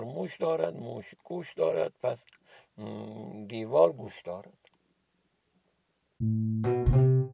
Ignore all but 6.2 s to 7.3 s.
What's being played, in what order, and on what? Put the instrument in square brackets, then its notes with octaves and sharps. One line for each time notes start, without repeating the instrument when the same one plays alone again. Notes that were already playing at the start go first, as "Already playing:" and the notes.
Already playing: [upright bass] A2
B2
B2
C3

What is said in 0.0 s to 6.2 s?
موش دارد موش گوش دارد پس دیوار گوش دارد.